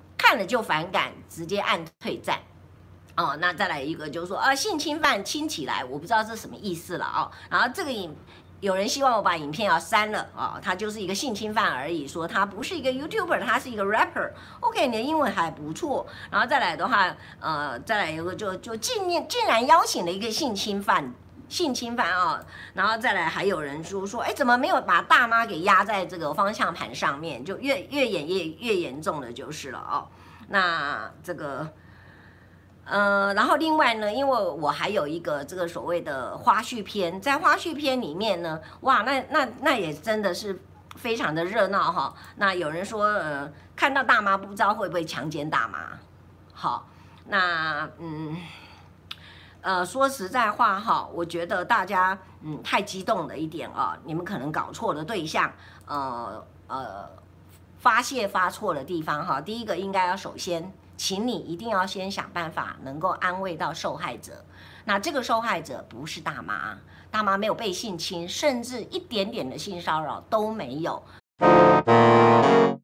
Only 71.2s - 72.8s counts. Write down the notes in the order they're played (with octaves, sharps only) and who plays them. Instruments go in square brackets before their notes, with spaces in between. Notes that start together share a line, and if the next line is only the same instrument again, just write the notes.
[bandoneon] D2 D3 D#4 [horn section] A2 F3
[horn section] A#2 [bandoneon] D#3 A3 B3
[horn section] C#3 F#3 A#3